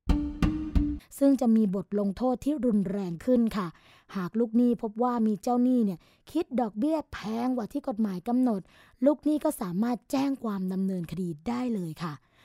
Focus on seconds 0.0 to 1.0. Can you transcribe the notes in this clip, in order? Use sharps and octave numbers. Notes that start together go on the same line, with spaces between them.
D4
D#4
D4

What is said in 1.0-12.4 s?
ซึ่งจะมีบทลงโทษที่รุนแรงขึ้นค่ะหากลูกหนี้พบว่ามีเจ้าหนี้เนี่ยคิดดอกเบี้ยแพงกว่าที่กฎหมายกำหนดลูกหนี้ก็สามารถแจ้งความดำเนินคดีได้เลยค่ะ